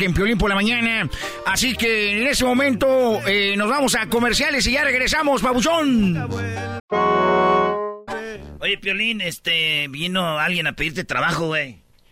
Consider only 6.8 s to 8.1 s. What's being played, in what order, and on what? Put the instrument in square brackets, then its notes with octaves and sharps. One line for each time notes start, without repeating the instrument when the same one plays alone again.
[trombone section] E2 F#3 [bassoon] G#3 [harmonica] F#4 C#6